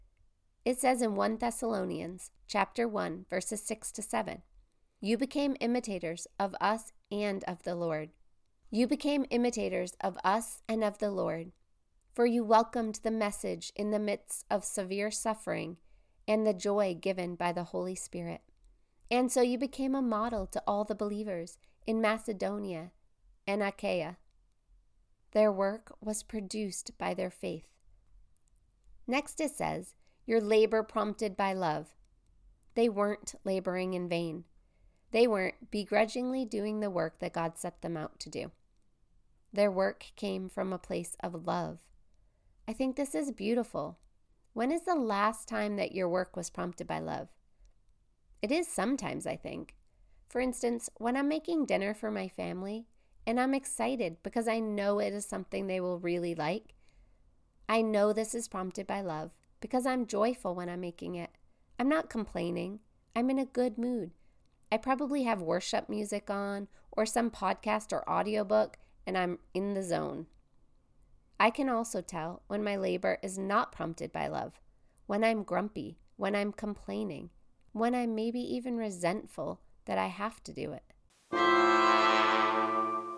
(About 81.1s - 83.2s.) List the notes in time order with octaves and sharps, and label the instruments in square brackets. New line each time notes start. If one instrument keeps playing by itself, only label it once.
[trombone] A2 [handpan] F4 [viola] C5 E5 [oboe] D6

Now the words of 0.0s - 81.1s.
It says in 1 Thessalonians chapter 1 verses 6 to 7, you became imitators of us and of the Lord. You became imitators of us and of the Lord, for you welcomed the message in the midst of severe suffering and the joy given by the Holy Spirit. And so you became a model to all the believers in Macedonia and Achaia. Their work was produced by their faith. Next it says, Your labor prompted by love. They weren't laboring in vain. They weren't begrudgingly doing the work that God set them out to do. Their work came from a place of love. I think this is beautiful. When is the last time that your work was prompted by love? It is sometimes, I think. For instance, when I'm making dinner for my family and I'm excited because I know it is something they will really like, I know this is prompted by love because I'm joyful when I'm making it. I'm not complaining. I'm in a good mood. I probably have worship music on or some podcast or audiobook and I'm in the zone. I can also tell when my labor is not prompted by love, when I'm grumpy, when I'm complaining, when I'm maybe even resentful that I have to do it.